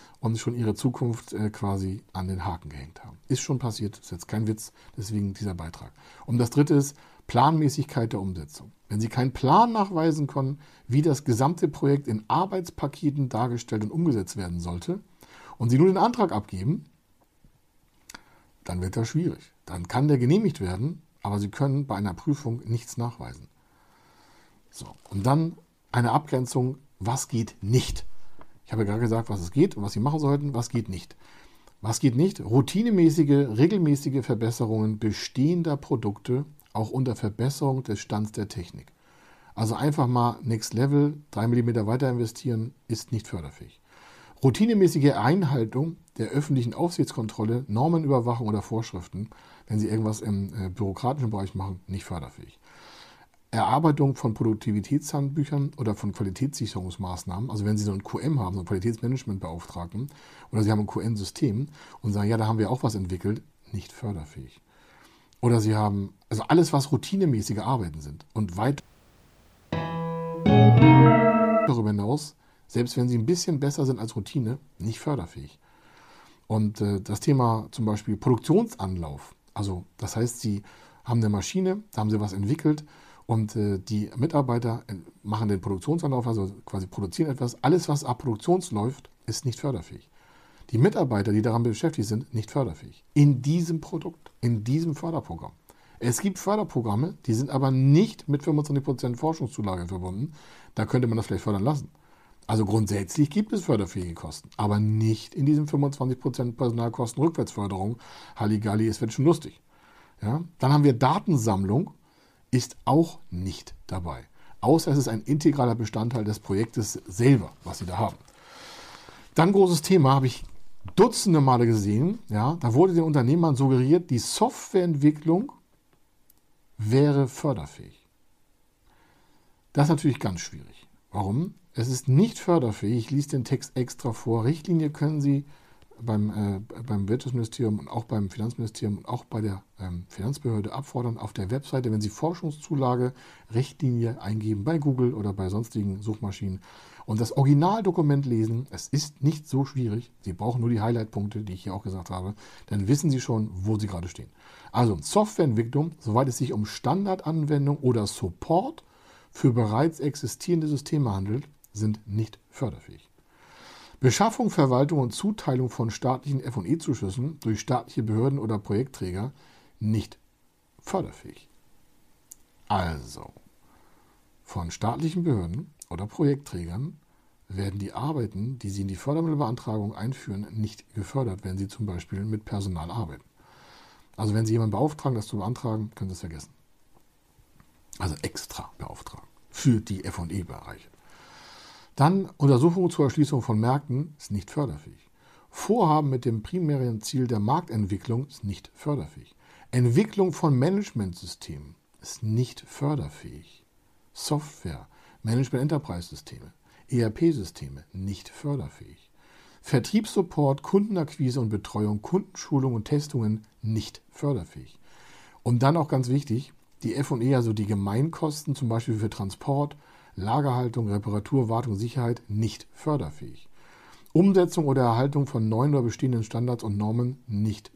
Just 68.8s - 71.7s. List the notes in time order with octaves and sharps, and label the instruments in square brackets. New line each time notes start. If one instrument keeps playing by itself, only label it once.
[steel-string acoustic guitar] E3
[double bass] A#2 [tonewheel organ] G#3 [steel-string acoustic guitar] C#4 F#5
[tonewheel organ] C3 [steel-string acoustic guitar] A3 D#4 [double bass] A#3
[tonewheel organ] E5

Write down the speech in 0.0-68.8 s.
und schon ihre Zukunft äh, quasi an den Haken gehängt haben. Ist schon passiert, ist jetzt kein Witz, deswegen dieser Beitrag. Und das dritte ist Planmäßigkeit der Umsetzung. Wenn Sie keinen Plan nachweisen können, wie das gesamte Projekt in Arbeitspaketen dargestellt und umgesetzt werden sollte, und Sie nur den Antrag abgeben, dann wird das schwierig. Dann kann der genehmigt werden, aber Sie können bei einer Prüfung nichts nachweisen. So, und dann eine Abgrenzung, was geht nicht. Ich habe ja gerade gesagt, was es geht und was Sie machen sollten, was geht nicht. Was geht nicht? Routinemäßige, regelmäßige Verbesserungen bestehender Produkte, auch unter Verbesserung des Stands der Technik. Also einfach mal Next Level, 3 mm weiter investieren, ist nicht förderfähig. Routinemäßige Einhaltung der öffentlichen Aufsichtskontrolle, Normenüberwachung oder Vorschriften, wenn Sie irgendwas im äh, bürokratischen Bereich machen, nicht förderfähig. Erarbeitung von Produktivitätshandbüchern oder von Qualitätssicherungsmaßnahmen, also wenn Sie so ein QM haben, so ein Qualitätsmanagementbeauftragten, oder Sie haben ein QM-System und sagen, ja, da haben wir auch was entwickelt, nicht förderfähig. Oder Sie haben, also alles, was routinemäßige Arbeiten sind und weit